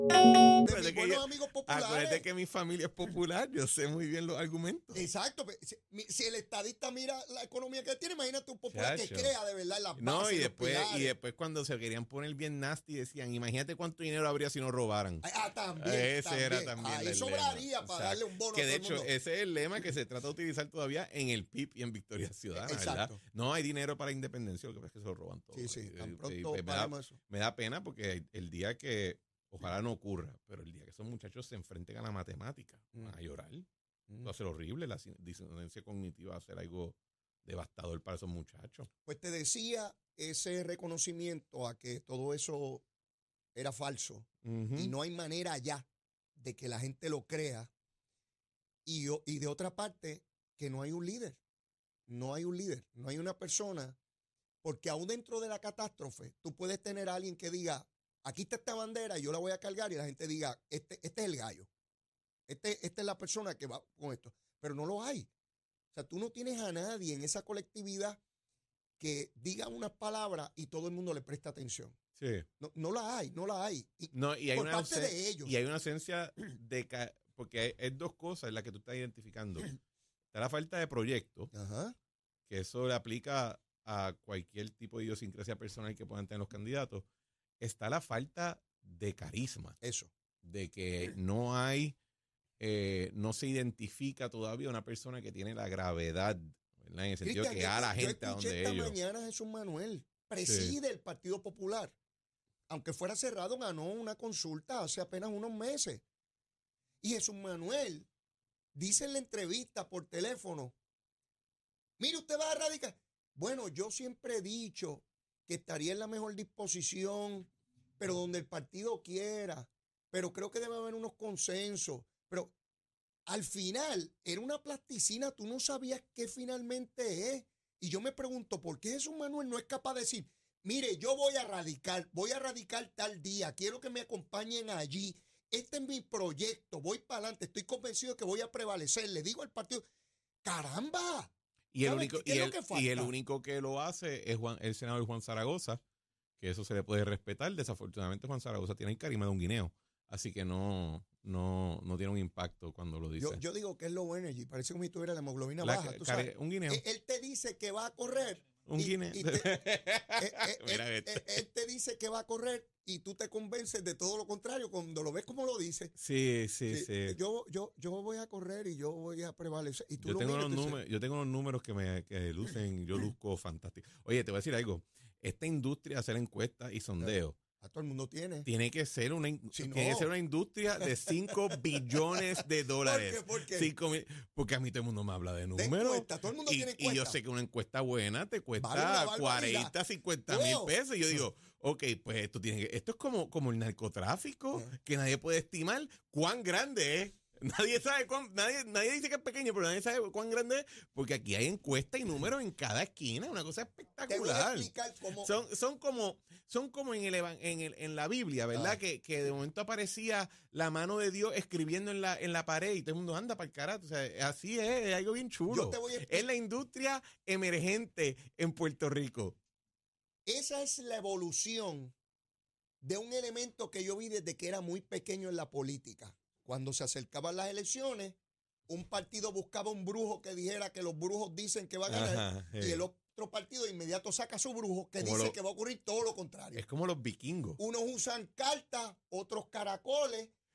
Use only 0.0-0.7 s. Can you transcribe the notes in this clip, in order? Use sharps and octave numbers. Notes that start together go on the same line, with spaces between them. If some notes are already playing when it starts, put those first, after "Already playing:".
Already playing: A#3 G#4 C#5
F4
F#4
A#3
F#4